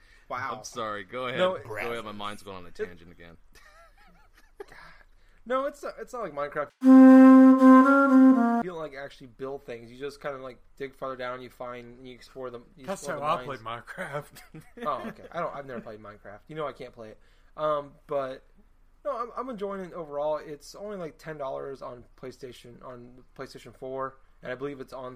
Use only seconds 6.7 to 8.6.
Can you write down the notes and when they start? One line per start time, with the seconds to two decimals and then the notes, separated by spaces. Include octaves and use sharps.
6.83 C4
7.58 C4
7.83 C#4
8.09 C4
8.34 A#3